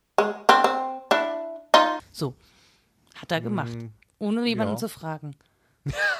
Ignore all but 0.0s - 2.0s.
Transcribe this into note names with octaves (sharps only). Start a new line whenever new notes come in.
G#3
C4 D4
C4
D4 E4
D#4 F4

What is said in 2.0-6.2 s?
So. Hat er gemacht. Mm, Ohne jemanden ja. zu fragen.